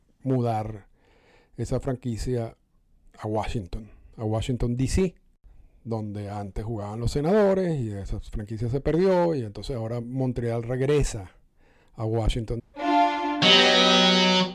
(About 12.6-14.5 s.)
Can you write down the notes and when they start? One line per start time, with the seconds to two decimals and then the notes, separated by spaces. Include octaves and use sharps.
12.80 D4 F4
13.43 F#3 B3 G4 D#5